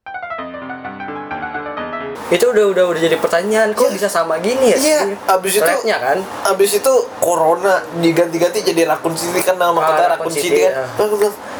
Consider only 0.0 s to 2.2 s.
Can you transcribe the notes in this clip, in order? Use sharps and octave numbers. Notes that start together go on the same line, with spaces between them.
G5
F#5
F5
E5
F2 D#5
D5
C3
F#5
G2 F#5
G5
D3
G#5
D#2 G5
F#5
D3 F#5
D5
E2 D#5
E5
C#3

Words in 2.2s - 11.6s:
Itu udah udah udah jadi pertanyaan kok bisa sama gini ya? Iya, abis itu kan. Abis itu corona diganti-ganti jadi Raccoon City kan nama Ah, Raccoon City, City, kan. bilang,